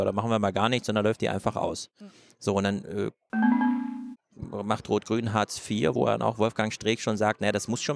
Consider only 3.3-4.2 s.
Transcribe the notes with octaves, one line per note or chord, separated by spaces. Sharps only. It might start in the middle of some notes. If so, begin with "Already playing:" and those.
A3
B3
C#4
B3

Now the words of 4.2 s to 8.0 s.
macht Rot-Grün Hartz IV, wo dann auch Wolfgang Streeck schon sagt, naja, das muss schon